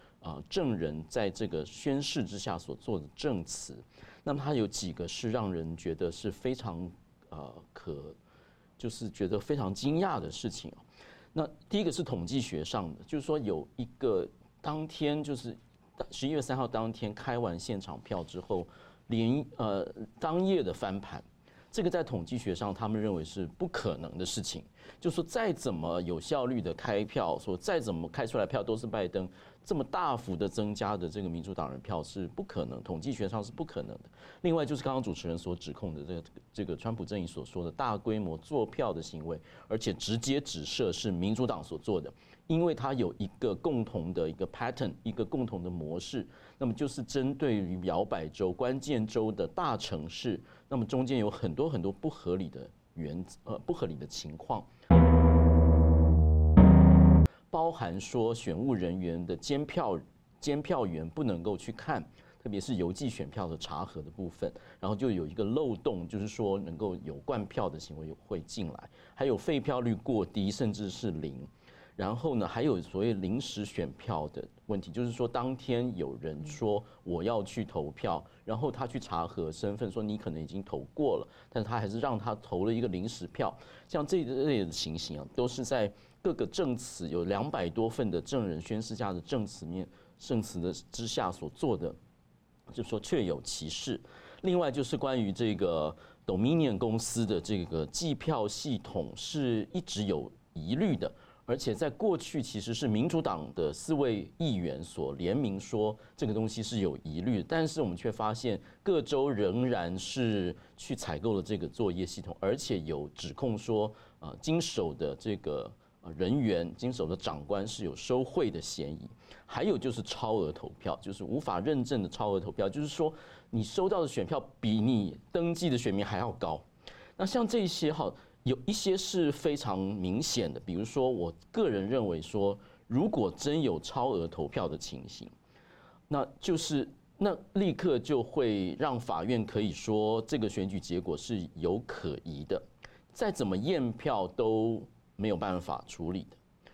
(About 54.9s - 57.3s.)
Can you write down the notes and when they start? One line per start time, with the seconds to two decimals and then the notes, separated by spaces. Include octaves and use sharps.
54.91 D#2 E3
56.57 D#2 D#3 F#3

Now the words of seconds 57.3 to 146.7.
包含说选务人员的监票。监票员不能够去看，特别是邮寄选票的查核的部分，然后就有一个漏洞，就是说能够有灌票的行为会进来，还有废票率过低，甚至是零。然后呢，还有所谓临时选票的问题，就是说当天有人说我要去投票，然后他去查核身份，说你可能已经投过了，但是他还是让他投了一个临时票。像这一类的情形啊，都是在各个证词有两百多份的证人宣誓下的证词面。证词的之下所做的，就说确有其事。另外就是关于这个 Dominion 公司的这个计票系统是一直有疑虑的，而且在过去其实是民主党的四位议员所联名说这个东西是有疑虑，但是我们却发现各州仍然是去采购了这个作业系统，而且有指控说，啊，经手的这个人员、经手的长官是有收贿的嫌疑，还有就是超额投票，就是无法认证的超额投票，就是说你收到的选票比你登记的选民还要高。那像这些哈。有一些是非常明显的，比如说，我个人认为说，如果真有超额投票的情形，那就是那立刻就会让法院可以说这个选举结果是有可疑的，再怎么验票都没有办法处理的，